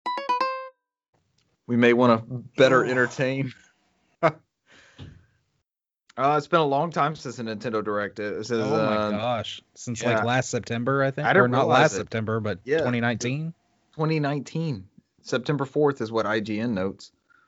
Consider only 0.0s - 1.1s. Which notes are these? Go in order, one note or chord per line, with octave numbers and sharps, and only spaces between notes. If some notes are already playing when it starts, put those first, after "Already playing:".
B5
C#5
B4
C5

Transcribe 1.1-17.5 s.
We may want to better entertain. Uh, it's been a long time since the Nintendo Direct. Says, Oh my uh, gosh! Since yeah. like last September, I think. I or not last it. September, but Yeah. 2019. 2019. September 4th is what IGN notes.